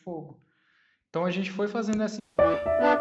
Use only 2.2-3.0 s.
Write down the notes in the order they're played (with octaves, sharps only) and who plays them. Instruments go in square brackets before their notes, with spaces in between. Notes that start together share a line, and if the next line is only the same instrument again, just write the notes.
[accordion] E3 [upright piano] D5
[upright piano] E5
[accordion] B3 D4